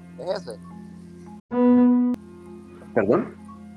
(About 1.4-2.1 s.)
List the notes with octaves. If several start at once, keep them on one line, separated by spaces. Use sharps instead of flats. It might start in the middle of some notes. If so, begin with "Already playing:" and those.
B3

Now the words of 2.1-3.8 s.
¿Perdón?